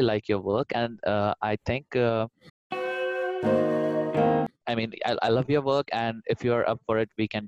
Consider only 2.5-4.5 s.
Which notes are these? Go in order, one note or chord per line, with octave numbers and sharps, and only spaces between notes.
F#4 C5
D#3 A#3 C5 D#5
E2 D#3 A#3 C4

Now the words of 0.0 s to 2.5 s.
like your work, and uh, I think uh,